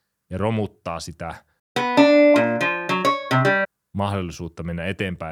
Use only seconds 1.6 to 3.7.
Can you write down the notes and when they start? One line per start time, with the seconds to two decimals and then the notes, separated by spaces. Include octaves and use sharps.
1.76 B3
1.97 D4
2.36 A#2
2.61 F3
2.89 F#3
3.05 C#5
3.31 C3
3.45 G3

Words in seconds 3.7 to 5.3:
mahdollisuutta mennä eteenpäin.